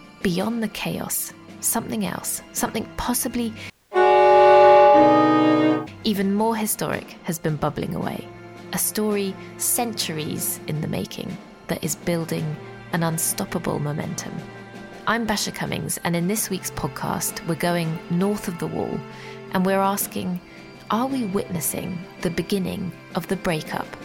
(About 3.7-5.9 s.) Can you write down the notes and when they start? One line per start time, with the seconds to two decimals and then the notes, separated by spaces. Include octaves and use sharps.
3.94 G#3 F#4 D5
4.94 B2 D3 D#4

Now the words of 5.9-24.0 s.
even more historic, has been bubbling away. A story centuries in the making that is building an unstoppable momentum. I'm Basia Cummings, and in this week's podcast, we're going north of the wall and we're asking are we witnessing the beginning of the breakup